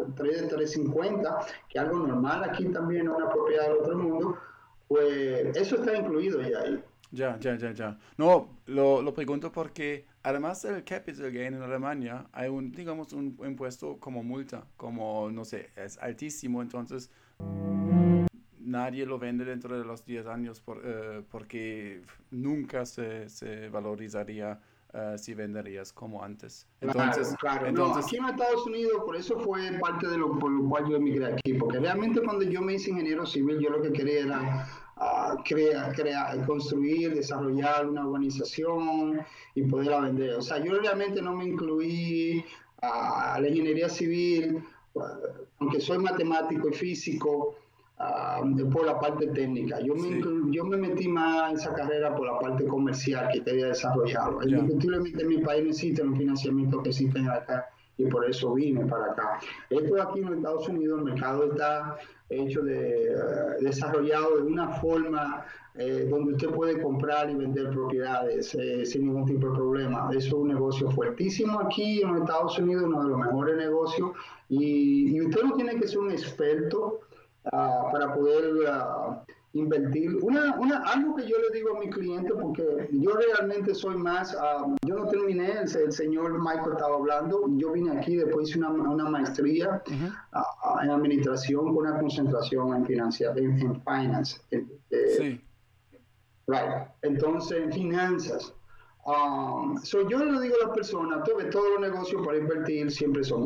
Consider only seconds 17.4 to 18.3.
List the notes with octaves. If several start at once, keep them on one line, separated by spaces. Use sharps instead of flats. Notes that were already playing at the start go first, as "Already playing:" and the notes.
Already playing: G2 E3
F3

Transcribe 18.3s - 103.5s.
nadie lo vende dentro de los 10 años por, eh, porque nunca se, se valorizaría uh, si venderías como antes. Entonces, claro, entonces... aquí en Estados Unidos, por eso fue parte de lo por lo cual yo emigré aquí, porque realmente cuando yo me hice ingeniero civil, yo lo que quería era crear, crear, construir, desarrollar una organización y poderla vender. O sea, yo realmente no me incluí a la ingeniería civil, aunque soy matemático y físico, por la parte técnica. Yo me, yo me metí más en esa carrera por la parte comercial que quería desarrollarlo. Indiscutiblemente en mi país no existe un financiamiento que existe acá y por eso vine para acá. Esto aquí en Estados Unidos, el mercado está hecho de, eh, desarrollado de una forma eh, donde usted puede comprar y vender propiedades eh, sin ningún tipo de problema. Eso es un negocio fuertísimo aquí en Estados Unidos, uno de los mejores negocios, y, y usted no tiene que ser un experto uh, para poder uh, invertir. Una, una, algo que yo le digo a mi cliente, porque yo realmente soy más, uh, yo no terminé, el, el, señor Michael estaba hablando, yo vine aquí, después hice una, una maestría -huh. en administración con una concentración en, financia, en, en finance. En, eh, sí. Right. Entonces, en finanzas. Um, so yo le digo a las personas, todos los negocios para invertir siempre son